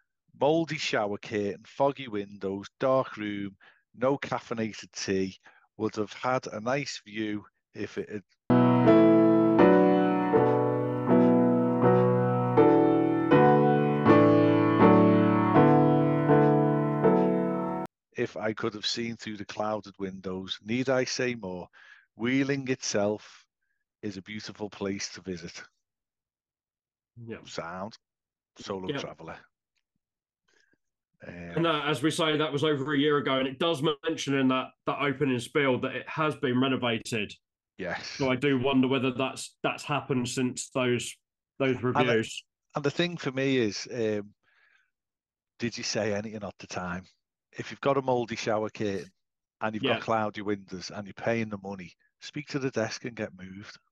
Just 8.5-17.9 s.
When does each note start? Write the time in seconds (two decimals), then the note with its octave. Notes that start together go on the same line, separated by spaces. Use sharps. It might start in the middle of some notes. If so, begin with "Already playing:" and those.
Already playing: B2 F#3 B3 E4
8.85 E3 A3 E4
9.59 F#3 D4 F#4 B4
10.33 B2 B3 D4 A4
11.07 B2 F#3 B3 E4
11.82 B2 F#3 B3 F#4
12.57 E3 D4 F#4 A4
13.31 D3 A3 F#4 B4
14.06 A2 E3 A3 D4
14.79 A2 F#3 D4 A4
15.55 D3 B3 E4
16.29 D3 A3 E4 B4
17.03 F#3 B3 E4 A4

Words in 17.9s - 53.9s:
if I could have seen through the clouded windows. Need I say more? Wheeling itself is a beautiful place to visit. yeah. Sound solo Yeah. traveler. Um, And uh, as we say, that was over a year ago, and it does mention in that that opening spiel that it has been renovated. yes. So I do wonder whether that's that's happened since those those reviews. And the thing for me is, um, did you say anything at the time? If you've got a mouldy shower curtain and you've Yeah. got cloudy windows and you're paying the money, speak to the desk and get moved.